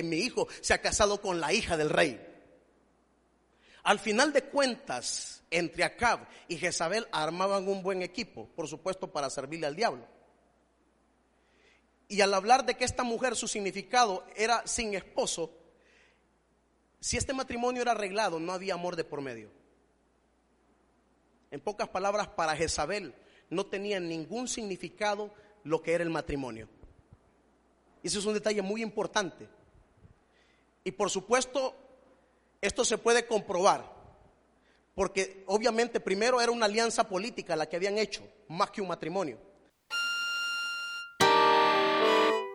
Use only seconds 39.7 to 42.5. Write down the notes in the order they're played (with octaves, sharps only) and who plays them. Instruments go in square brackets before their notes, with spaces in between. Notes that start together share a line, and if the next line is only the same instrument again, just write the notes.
[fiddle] F6
[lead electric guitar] D#4 D5 [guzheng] G4 [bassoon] A#4 [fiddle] A5
[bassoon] A3 [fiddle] B4 B5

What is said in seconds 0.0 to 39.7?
mi hijo se ha casado con la hija del rey. Al final de cuentas, entre Acab y Jezabel armaban un buen equipo, por supuesto, para servirle al diablo. Y al hablar de que esta mujer, su significado era sin esposo, si este matrimonio era arreglado, no había amor de por medio. En pocas palabras, para Jezabel no tenía ningún significado lo que era el matrimonio. Y ese es un detalle muy importante. Y por supuesto, esto se puede comprobar, porque obviamente primero era una alianza política la que habían hecho, más que un matrimonio.